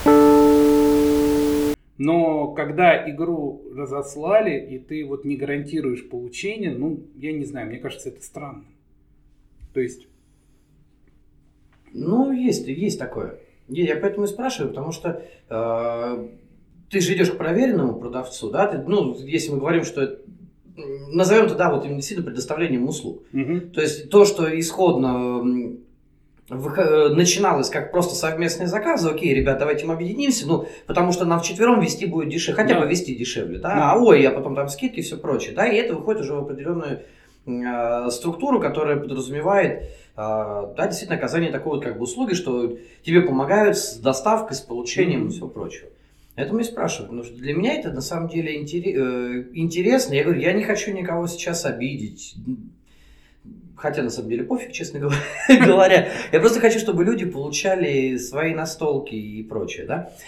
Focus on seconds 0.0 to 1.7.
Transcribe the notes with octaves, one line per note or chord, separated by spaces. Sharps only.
D4 A4